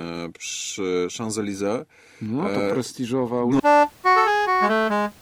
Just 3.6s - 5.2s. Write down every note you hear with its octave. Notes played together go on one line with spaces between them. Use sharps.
D4
F#4
A4
G#4
F#4
G#3
A3
G#3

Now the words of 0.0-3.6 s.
przy Champs-Élysées. No, to E, prestiżowa No